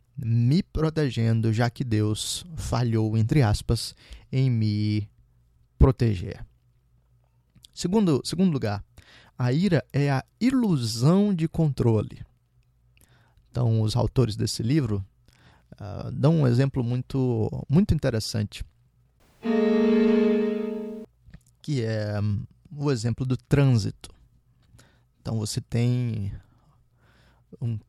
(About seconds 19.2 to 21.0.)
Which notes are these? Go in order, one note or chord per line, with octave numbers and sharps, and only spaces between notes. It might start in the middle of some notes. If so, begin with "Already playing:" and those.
G#3 A#3 A4